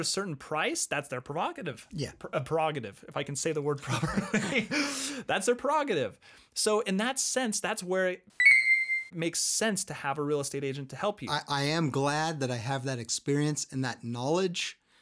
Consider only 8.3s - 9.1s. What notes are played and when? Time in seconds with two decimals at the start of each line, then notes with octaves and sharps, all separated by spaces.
8.40 B6
8.46 C#7
8.51 C7